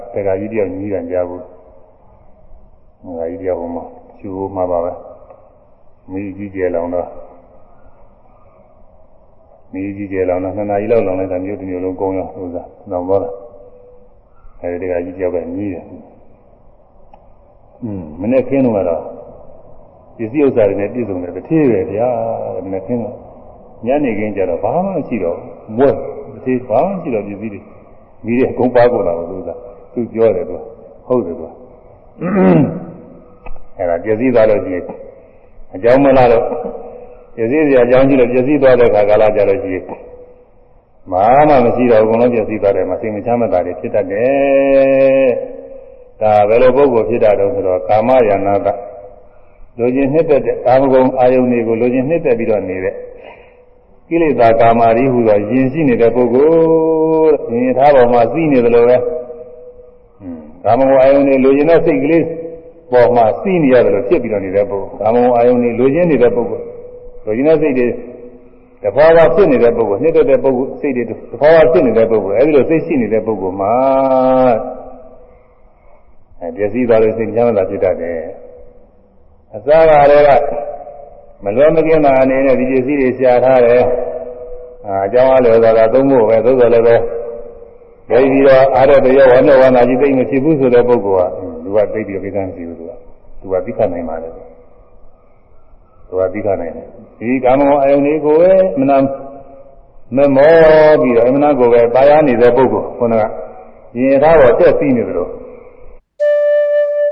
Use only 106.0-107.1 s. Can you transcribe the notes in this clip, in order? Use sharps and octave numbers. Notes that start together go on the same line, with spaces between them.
D5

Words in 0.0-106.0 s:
တခါကြီးတယောက်ညီးတယ်ကြားဘူးငါကြီးတယောက်ဟိုမှာချူမှာပါပဲမိကြီးကျယ်လောင်တော့မိကြီးကျယ်လောင်တော့နှစ်နာရီလောက်လောင်လိုက်တာမျိုးတစ်မျိုးလုံးကုန်းရောဥစားနောက်တော့အဲဒီတခါကြီးတယောက်ကညီးတယ်อืมမနေ့ခင်းတော့ကတော့ပစ္စည်းဥစ္စာတွေနဲ့ပြည့်စုံတယ်တစ်ထည့်ပဲဗျာမနေ့ခင်းတော့ညနေခင်းကျတော့ဘာမှမရှိတော့မွဲတစ်ထည့်ဘာမှမရှိတော့ပစ္စည်းတွေမိတဲ့အကုန်ပါကုန်တာကိုသူကသူပြောတယ်သူဟုတ်တယ်သူအဲ့ဒါပစ္စည်းသွားလို့ရှိရင်အကြောင်းမလားတော့ပစ္စည်းစရာအကြောင်းကြီးလို့ပစ္စည်းသွားတဲ့ခါကာလကြလို့ရှိရင်မာမှမရှိတော့အကုန်လုံးပစ္စည်းသွားတယ်မစိတ်မချမ်းမသာတွေဖြစ်တတ်တယ်ဒါဘယ်လိုပုဂ္ဂိုလ်ဖြစ်တာတော့ဆိုတော့ကာမယာနာကလိုချင်နှစ်သက်တဲ့ကာမဂုဏ်အာယုန်တွေကိုလိုချင်နှစ်သက်ပြီးတော့နေတဲ့ကိလေသာကာမာရီဟူသောယဉ်ရှိနေတဲ့ပုဂ္ဂိုလ်ယဉ်ထားပေါ်မှာသိနေသလိုပဲကာမဂုဏ်အာယုန်တွေလိုချင်တဲ့စိတ်ကလေးပေါ်မှာသိနေရတယ်လို့ဖြစ်ပြီးတော့နေတဲ့ပုဂ္ဂိုလ်ကာမဂုဏ်အာယုန်တွေလိုချင်နေတဲ့ပုဂ္ဂိုလ်လိုချင်တဲ့စိတ်တွေတဘာဝဖြစ်နေတဲ့ပုဂ္ဂိုလ်နှစ်သက်တဲ့ပုဂ္ဂိုလ်စိတ်တွေတဘာဝဖြစ်နေတဲ့ပုဂ္ဂိုလ်အဲဒီလိုစိတ်ရှိနေတဲ့ပုဂ္ဂိုလ်မှာအဲပျက်စီးသွားလို့စိတ်ချမ်းသာဖြစ်တတ်တယ်အစားကလည်းမလွယ်မကင်းတာအနေနဲ့ဒီပစ္စည်းတွေရှာထားတယ်အာအကြောင်းအားလျော်စွာသာသုံးဖို့ပဲသို့တော်လည်းပဲဒိဋ္ဌိတော့အားရတဲ့ရောဝဏ္ဏဝန္တာကြီးသိမ့်မဖြစ်ဘူးဆိုတဲ့ပုဂ္ဂိုလ်ကသူကသိပြီးကိစ္စမရှိဘူးသူကသူကသိခနိုင်ပါလေသူကသိခနိုင်တယ်ဒီကာမဂုဏ်အယုန်လေးကိုပဲမနာမမောပြီးတော့အမနာကိုပဲပါရနေတဲ့ပုဂ္ဂိုလ်ခုနကရင်ထားတော့တက်စီးနေတယ်လို့